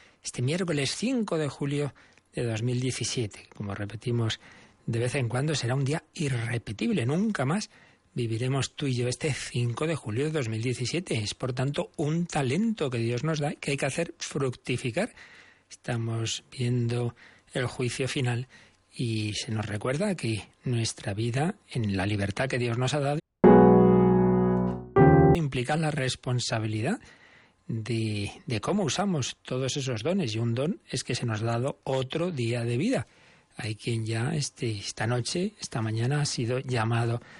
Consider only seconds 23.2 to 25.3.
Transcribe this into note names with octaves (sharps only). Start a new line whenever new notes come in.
B1 B2 G#3 B3 F#4 G#4
F1 D#2 C#3 F3 G4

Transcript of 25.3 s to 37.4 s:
implica la responsabilidad de, de cómo usamos todos esos dones. Y un don es que se nos ha dado otro día de vida. Hay quien ya este, esta noche, esta mañana, ha sido llamado